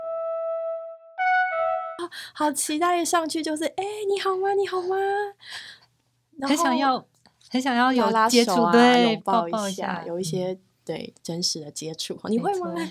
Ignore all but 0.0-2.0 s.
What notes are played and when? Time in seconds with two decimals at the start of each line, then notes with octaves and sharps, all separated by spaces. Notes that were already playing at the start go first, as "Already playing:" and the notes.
Already playing: E5
1.19 F#5
1.51 E5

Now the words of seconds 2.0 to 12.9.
好期待上去，就是哎，你好吗？你好吗？很想要，很想要有接触，对，拥抱一下，有一些对真实的接触。你会吗？